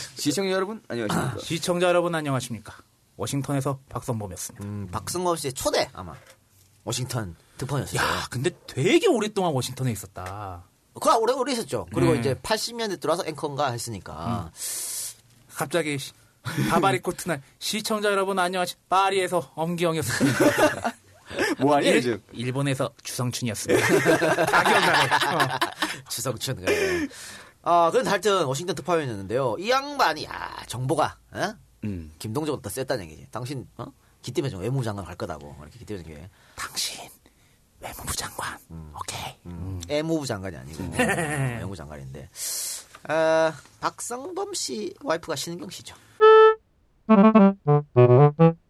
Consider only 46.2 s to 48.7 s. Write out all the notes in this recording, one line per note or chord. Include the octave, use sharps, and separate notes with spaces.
A4
A3
G3
A3
A3
G3
D3
B2
B2
D3
E3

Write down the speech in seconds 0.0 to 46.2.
시청자 여러분 안녕하십니까. 시청자 여러분 안녕하십니까? 워싱턴에서 박성범이었습니다. 음, 박성범 씨의 초대 아마 워싱턴 특파원이었어요. 야, 근데 되게 오랫동안 워싱턴에 있었다. 그 오래 오래 있었죠. 그리고 네. 이제 80년대 들어와서 앵커인가 했으니까 갑자기 시- 바바리 코트날 시청자 여러분 안녕하십 파리에서 엄기영이었습니다. 뭐하니 일- 요즘? 일본에서 주성춘이었습니다. 다 기억나네. 어. 주성춘. 그래. 아, 그런데 하여튼 워싱턴 특파원이었는데요. 이 양반이 야 정보가 어? 음. 김동조보다 더 셌다는 얘기지. 당신 어? 기때문에 좀 외무장관 갈 거다고 이렇게 기때문에 게 당신 외무부 장관. 오케이. 애무부 장관이 아니고 외무부 장관인데. 아, 박성범 씨 와이프가 신은경 씨죠.